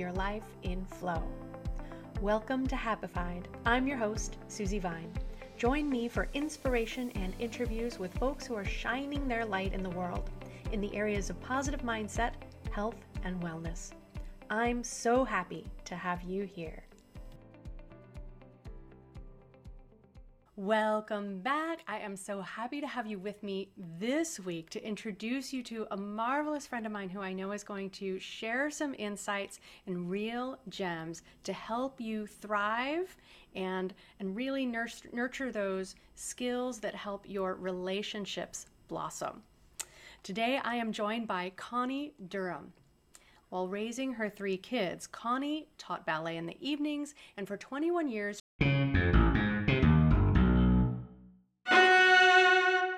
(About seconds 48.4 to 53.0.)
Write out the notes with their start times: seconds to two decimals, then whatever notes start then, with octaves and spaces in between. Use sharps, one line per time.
48.61 C#3
48.94 F2
49.13 A1
49.34 G#2
49.68 C3
49.82 D#2
50.10 G1
50.35 B1
51.67 F#4 F#5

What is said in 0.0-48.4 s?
your life in flow. Welcome to Happified. I'm your host, Susie Vine. Join me for inspiration and interviews with folks who are shining their light in the world in the areas of positive mindset, health, and wellness. I'm so happy to have you here. Welcome back. I am so happy to have you with me this week to introduce you to a marvelous friend of mine who I know is going to share some insights and real gems to help you thrive and and really nurture, nurture those skills that help your relationships blossom. Today I am joined by Connie Durham. While raising her three kids, Connie taught ballet in the evenings, and for 21 years